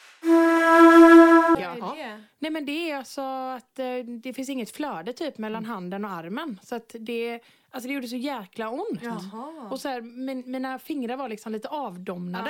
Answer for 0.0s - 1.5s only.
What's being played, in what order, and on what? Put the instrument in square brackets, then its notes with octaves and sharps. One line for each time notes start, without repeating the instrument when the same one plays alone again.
[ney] E4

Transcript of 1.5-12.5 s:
Fick jag. Vad är Ja. det? Nej men det är alltså att eh, det finns inget flöde typ mellan handen och armen. Så att det, alltså det gjorde så jäkla ont. Jaha. Och så här, min, mina fingrar var liksom lite avdomnade.